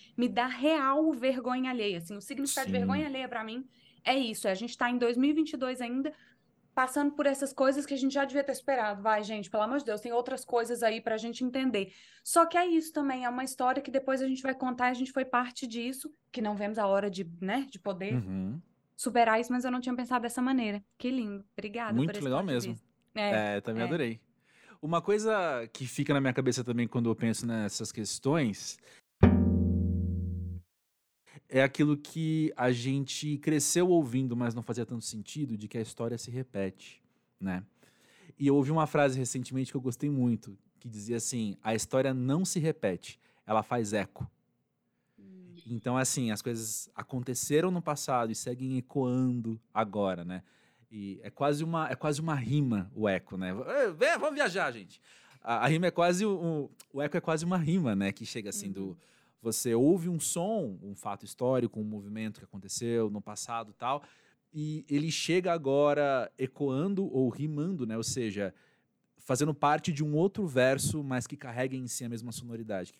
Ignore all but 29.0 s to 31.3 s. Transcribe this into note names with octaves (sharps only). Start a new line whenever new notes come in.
F2 G3 A#3 B3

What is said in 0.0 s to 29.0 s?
Me dá real vergonha alheia. Assim, o significado Sim. de vergonha alheia para mim é isso. É a gente está em 2022 ainda passando por essas coisas que a gente já devia ter esperado. Vai, gente, pelo amor de Deus, tem outras coisas aí para a gente entender. Só que é isso também, é uma história que depois a gente vai contar, a gente foi parte disso, que não vemos a hora de, né, de poder uhum. superar isso, mas eu não tinha pensado dessa maneira. Que lindo. Obrigada. Muito legal mesmo. É, é, também é. adorei. Uma coisa que fica na minha cabeça também quando eu penso nessas questões